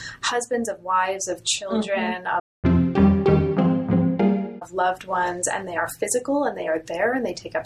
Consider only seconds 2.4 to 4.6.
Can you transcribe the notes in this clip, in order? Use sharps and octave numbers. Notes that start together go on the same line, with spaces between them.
F2 C3 F3 C4
F2 D#3 G3 C#4 G4
F2 D#3 G3 C#4 G4
G#2 F3 G#3 C4
G#2 F3 G#3 C4
G3 A#3 F4 G#4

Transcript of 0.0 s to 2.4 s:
husbands, of wives, of children, mm-hmm.